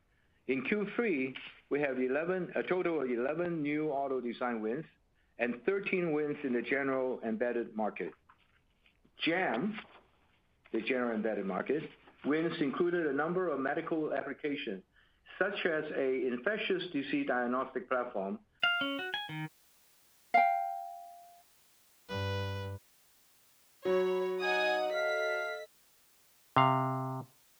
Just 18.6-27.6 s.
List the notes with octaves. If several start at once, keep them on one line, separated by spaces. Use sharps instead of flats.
F5
C#4
F#4
G#5
D#3
F5 G5
G2 B4
F#3 C#5 B5
D#4 D#5 F#5 G#5 D#6
A4 F5 B6
C3 F5